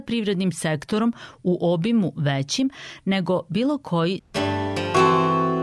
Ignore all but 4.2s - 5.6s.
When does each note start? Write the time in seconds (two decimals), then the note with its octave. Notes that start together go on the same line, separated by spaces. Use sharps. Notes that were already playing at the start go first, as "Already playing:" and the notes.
4.34 G2 G3 A3
4.76 F3
4.94 E3 C4 F#4 A4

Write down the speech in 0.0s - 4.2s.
privrednim sektorom u obimu većim nego bilo koji